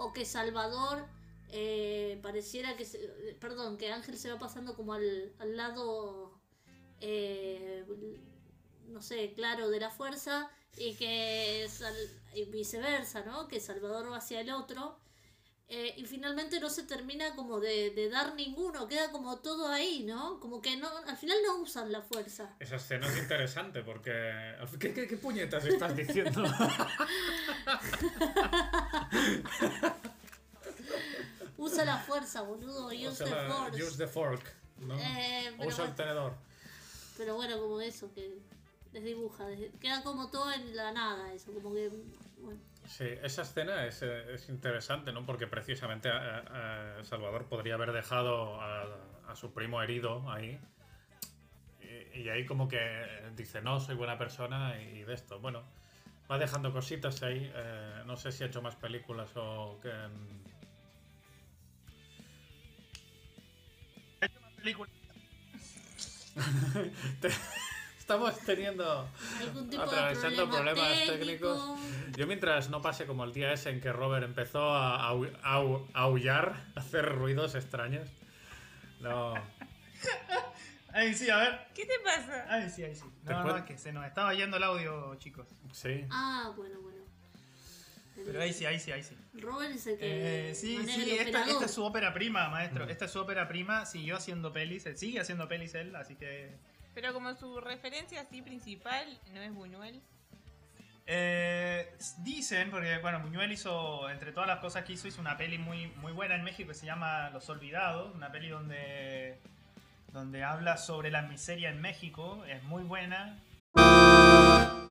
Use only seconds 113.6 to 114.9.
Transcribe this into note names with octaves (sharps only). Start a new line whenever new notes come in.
C#2 F3 A#3 E4 G5 D6 D#6 G6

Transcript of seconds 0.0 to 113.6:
o que Salvador eh, pareciera que, se- eh, perdón, que Ángel se va pasando como al, al lado, eh, no sé, claro, de la fuerza, y que y viceversa, ¿no? Que Salvador va hacia el otro. Eh, y finalmente no se termina como de, de dar ninguno, queda como todo ahí, ¿no? Como que no, al final no usan la fuerza. Esa escena es interesante porque. ¿Qué, qué, qué puñetas estás diciendo? Usa la fuerza, boludo, use Usa the la- force. use the fork. ¿no? Eh, Usa el tenedor. Pero bueno, como eso, que desdibuja, des- queda como todo en la nada, eso, como que, bueno. Sí, esa escena es, eh, es interesante, ¿no? Porque precisamente eh, eh, Salvador podría haber dejado a, a su primo herido ahí. Y, y ahí como que dice, no, soy buena persona y de esto. Bueno, va dejando cositas ahí. eh, no sé si ha hecho más películas o que... Película. Estamos teniendo... algún tipo Atravesando de problema problemas técnico. técnicos. Yo mientras no pase como el día ese en que Robert empezó a, au- au- aullar, a hacer ruidos extraños. No. Ahí sí, a ver. ¿Qué te pasa? Ahí sí, ahí sí. ¿Te No, no, es que se nos estaba yendo el audio, chicos. Sí. Ah, bueno, bueno. Pero ahí sí, ahí sí, ahí sí. Robert es el que Eh, sí, sí, el esta, esta es su ópera prima, Mm. maestro. Esta es su ópera prima. Siguió haciendo pelis, él sigue haciendo pelis él, así que. Pero como su referencia así principal no es Buñuel. Eh, dicen, porque bueno, Buñuel hizo, entre todas las cosas que hizo, hizo una peli muy, muy buena en México que se llama Los Olvidados, una peli donde, donde habla sobre la miseria en México, es muy buena,